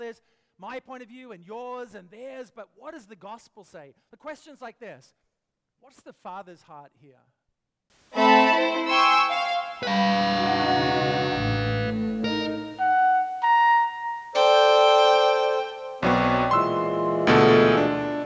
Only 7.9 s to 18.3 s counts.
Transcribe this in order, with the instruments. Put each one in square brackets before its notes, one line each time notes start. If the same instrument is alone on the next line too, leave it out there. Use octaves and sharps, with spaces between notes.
[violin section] A3 C4 E5 A5 B5
E4 C5
G5 G#5 C6 C#6 E6
F5
[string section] G3 G5 B5 [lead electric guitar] B4 F5
[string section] C#3 D#4 F#4
A1
A2
[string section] D#4 [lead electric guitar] A#4
[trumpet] F#5
A#5
[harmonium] A4 C5 [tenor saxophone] D5 [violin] G5
[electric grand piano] B1 F#3 B3 [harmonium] C4 C#5 D5
[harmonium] A#2 E3 G#3 [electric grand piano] C6 E6
[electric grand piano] D2 B2 A4
D4